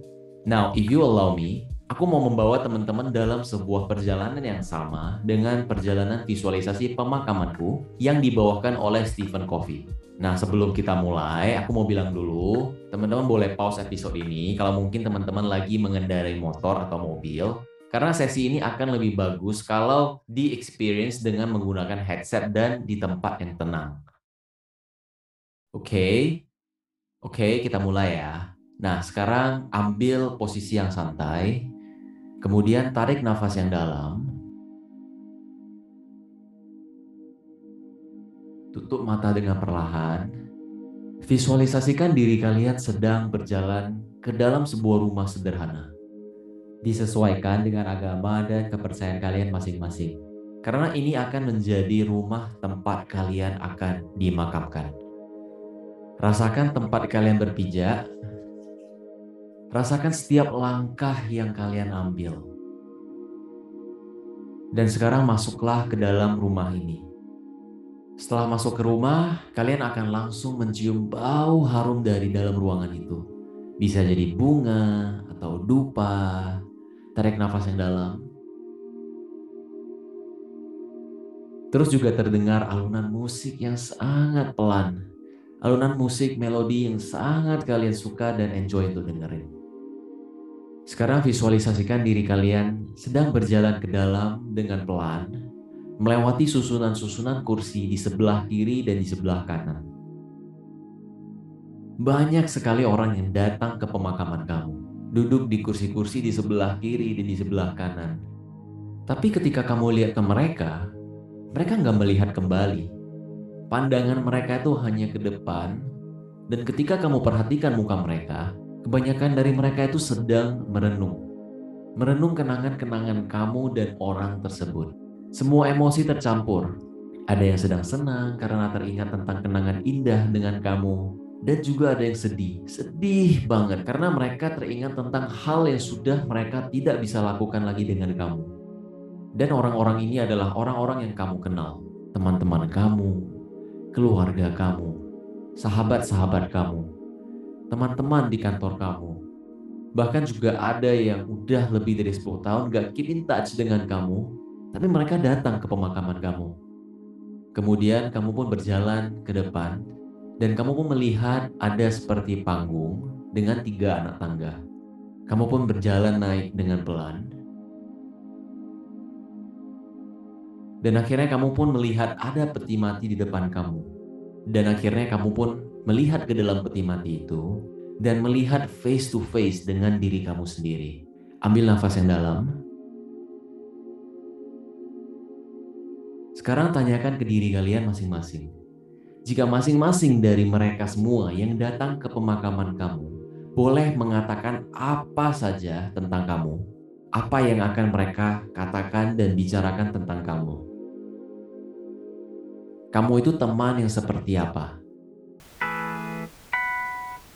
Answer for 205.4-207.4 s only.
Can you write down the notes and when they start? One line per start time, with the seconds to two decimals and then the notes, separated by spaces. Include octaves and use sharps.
205.61 E3 A3 G#4 A4 B4
206.53 F#5 B5